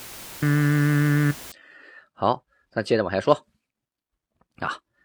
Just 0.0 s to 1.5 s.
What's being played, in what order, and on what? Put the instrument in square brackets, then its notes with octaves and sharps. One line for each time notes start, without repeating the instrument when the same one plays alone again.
[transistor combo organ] D3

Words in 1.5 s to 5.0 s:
好，那接着往下说啊，